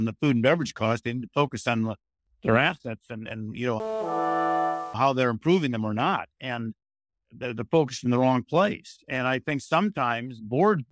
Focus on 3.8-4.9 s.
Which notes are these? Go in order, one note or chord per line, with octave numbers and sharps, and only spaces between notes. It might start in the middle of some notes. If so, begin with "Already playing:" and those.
Already playing: A3
E3 E4 A4 D5 F#5